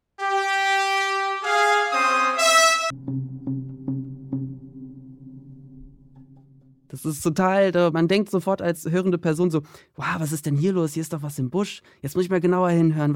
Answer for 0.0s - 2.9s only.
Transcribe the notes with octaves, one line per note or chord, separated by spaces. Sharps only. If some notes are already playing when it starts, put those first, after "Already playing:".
G4
G#4 F5
C4 C#4 C5 D#6
E5